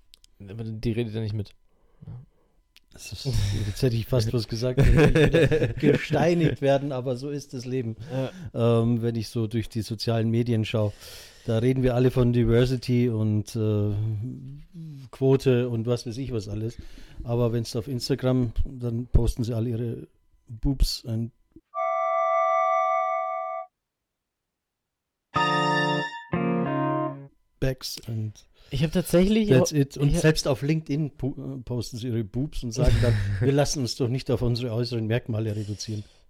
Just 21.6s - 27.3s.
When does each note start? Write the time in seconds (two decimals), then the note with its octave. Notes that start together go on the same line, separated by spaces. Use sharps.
21.72 E5 F#5 D6
25.36 D3 F3 A#5 D#6 A6
26.33 C#3 F3 A#3
26.66 D#4 F4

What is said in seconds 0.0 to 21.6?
Aber die redet ja nicht mit. Das ist, jetzt hätte ich fast was gesagt, gesteinigt werden, aber so ist das Leben. Ähm, wenn ich so durch die sozialen Medien schaue, da reden wir alle von Diversity und äh, Quote und was weiß ich was alles. Aber wenn es auf Instagram, dann posten sie alle ihre Boobs und